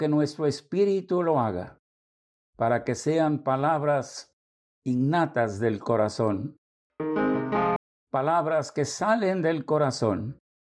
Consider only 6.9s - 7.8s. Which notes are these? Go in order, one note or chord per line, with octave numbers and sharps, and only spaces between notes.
D#3
G#3 C4
C3
F3 G#3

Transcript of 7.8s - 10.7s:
palabras que salen del corazón,